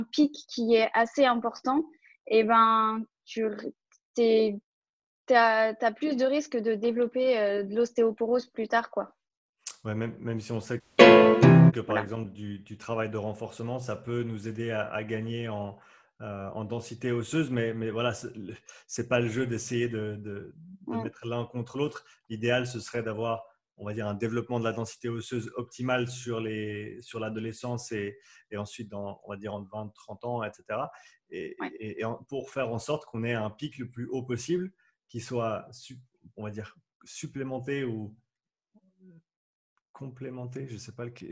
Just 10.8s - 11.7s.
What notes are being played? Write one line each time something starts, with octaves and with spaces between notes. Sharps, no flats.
A3 F4 B4 C#5
C3 E3